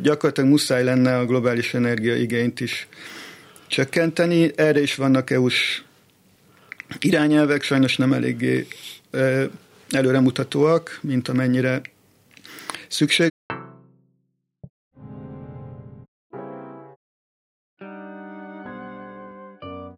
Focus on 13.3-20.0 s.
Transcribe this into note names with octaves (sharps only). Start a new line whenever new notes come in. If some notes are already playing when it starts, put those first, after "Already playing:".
C3 E3 F#3 C4 E4 A4
F1 A#2 D3 G3 G#3 C4
C#3 G3 A#3 C4 E4 G4 B4 C#5
G3 D4 D#4 F#5
B1 C5 D#6 G#6
F#2 B3 A#4 D5